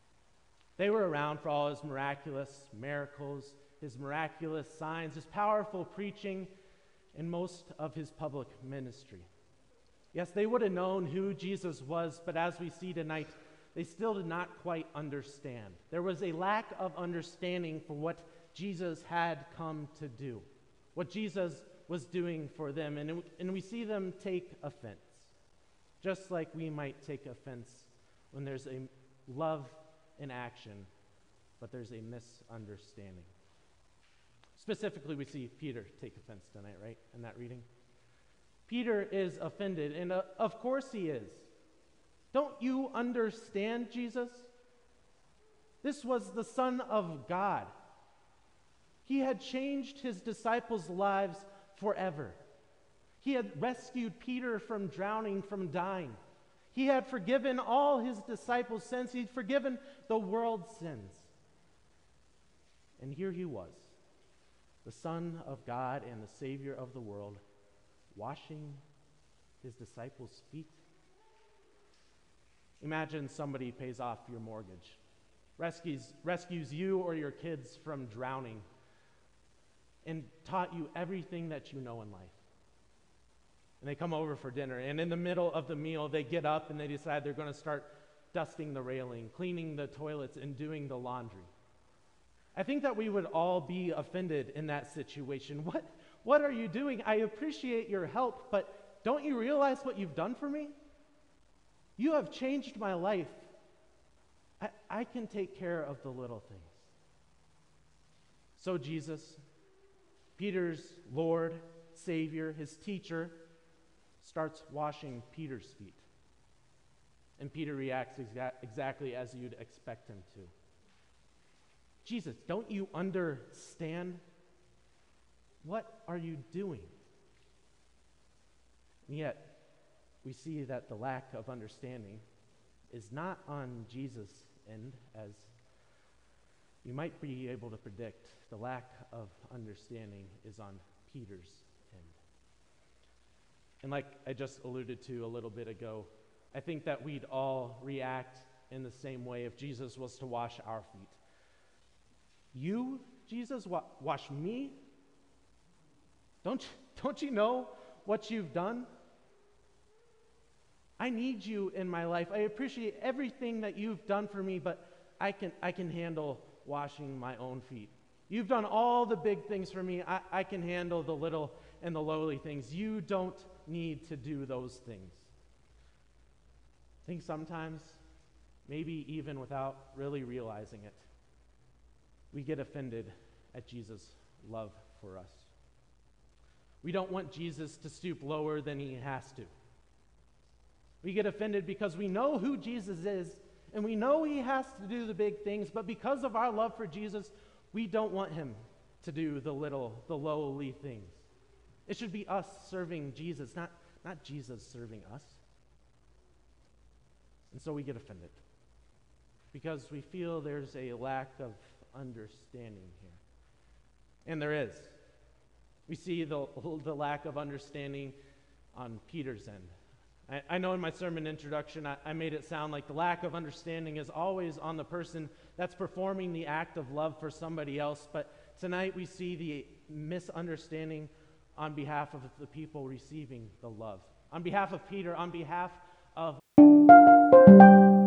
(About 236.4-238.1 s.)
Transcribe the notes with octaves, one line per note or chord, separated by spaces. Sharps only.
D4
F5
F5
C5
G3
G5